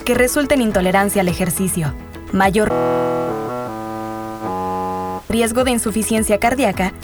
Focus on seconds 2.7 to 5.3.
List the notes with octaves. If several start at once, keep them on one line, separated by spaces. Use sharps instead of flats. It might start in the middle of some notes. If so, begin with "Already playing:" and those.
Already playing: B2 E3
A2 D3
B2
A2
F#2